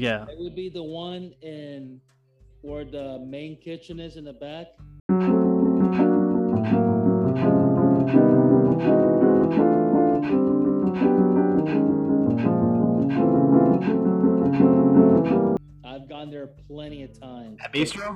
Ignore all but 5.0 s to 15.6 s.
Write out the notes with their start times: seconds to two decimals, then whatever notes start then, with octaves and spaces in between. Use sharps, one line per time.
5.09 F#3
5.27 A3 C4
5.44 F#3
5.62 A3 C4
5.80 F#3
5.98 A#3 D4 F#4
6.17 F#3
6.34 A#3 D4 F#4
6.53 A2
6.70 F#3 A#3
6.88 A2
7.06 F#3 A#3
7.24 C3
7.42 F3 G#3 C#4
7.60 C3
7.77 F3 G#3 C#4
7.95 C3
8.13 D#3 G3 B3 D#4
8.32 C3
8.50 D#3 G3 B3 D#4
8.67 E3
8.85 G#3 C4 D#4 F#4
9.03 E3
9.21 G#3 C4 D#4 F#4
9.40 E3
9.57 A3 D4 F4
9.74 E3
9.93 A3 D4 F4
10.11 D3
10.29 G3 C4
10.47 D3
10.65 G3 C4
10.82 F#3
11.00 B3 D4 G4
11.18 F#3
11.36 B3 D4 G4
11.55 D#3
11.72 G#3 C#4
11.90 D#3
12.08 G#3 C#4
12.26 A#2
12.43 F3 G#3
12.62 A#2
12.80 F3 G#3
12.98 C#3
13.15 E3 A3 C4 F4
13.34 C#3
13.52 E3 A3 C4 F4
13.69 F#3
13.87 A3 C4
14.05 F#3
14.23 A3 C4
14.42 C#3
14.60 F#3 A3 C4
14.77 C#3
14.94 F#3 A3 C4
15.13 E3
15.30 G3 A#3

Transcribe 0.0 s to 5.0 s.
Yeah. It would be the one in where the main kitchen is in the back.